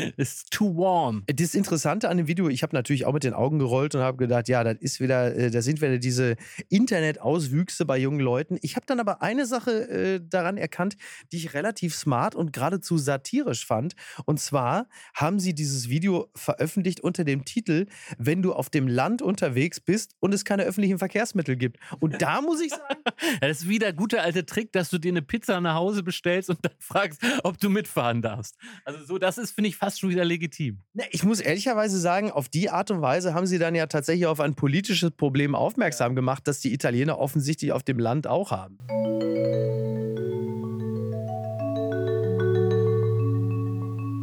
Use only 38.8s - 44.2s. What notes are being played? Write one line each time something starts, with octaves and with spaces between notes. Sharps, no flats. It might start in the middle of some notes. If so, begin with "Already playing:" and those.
Already playing: B2
A3 C#5
E4
E4 B4
B2 C#5
B4
B2 A4
A3
A3
A4
E4
A2 F#4
A3
A3
A2
A3 A4
A2 B4
A2 E5
A2 F#5
A2 E5
C#4 E5
C#4 A4
A2 F#4
A2 A4
F#3 A4
A2 F#4
F#3 A4
A2 A4
A2
A2
C#4
F#3
C#4
F#3
A2
C#4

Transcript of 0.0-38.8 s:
It's too warm. Das Interessante an dem Video, ich habe natürlich auch mit den Augen gerollt und habe gedacht, ja, das ist wieder, äh, da sind wieder diese Internetauswüchse bei jungen Leuten. Ich habe dann aber eine Sache äh, daran erkannt, die ich relativ smart und geradezu satirisch fand. Und zwar haben sie dieses Video veröffentlicht unter dem Titel, wenn du auf dem Land unterwegs bist und es keine öffentlichen Verkehrsmittel gibt. Und da muss ich sagen. das ist wieder der gute alte Trick, dass du dir eine Pizza nach Hause bestellst und dann fragst, ob du mitfahren darfst. Also so, das ist, finde ich, fast schon wieder legitim. Ich muss ehrlicherweise sagen, auf die Art und Weise haben sie dann ja tatsächlich auf ein politisches Problem aufmerksam gemacht, das die Italiener offensichtlich auf dem Land auch haben.